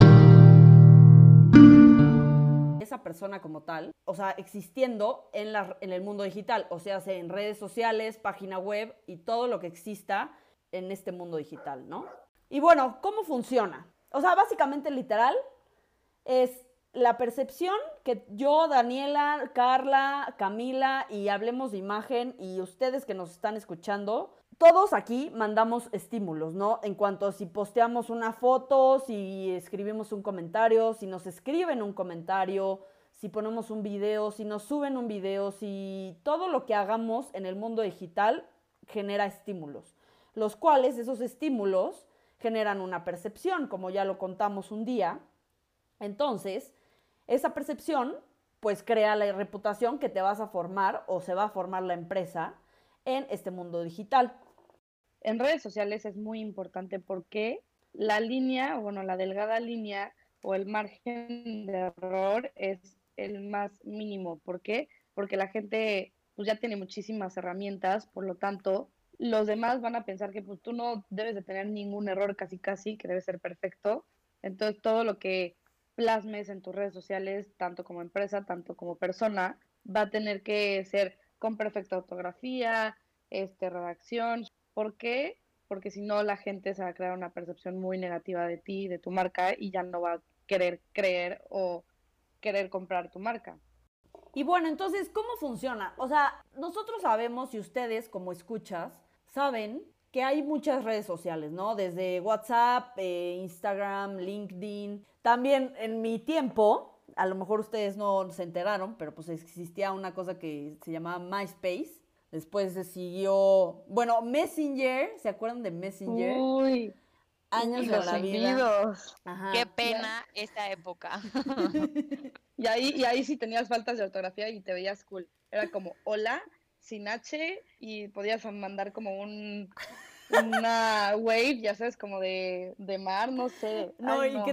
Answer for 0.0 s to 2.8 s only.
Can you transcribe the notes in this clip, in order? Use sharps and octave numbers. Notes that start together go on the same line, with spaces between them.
A#2 D#3 G3
A#3 D4
D3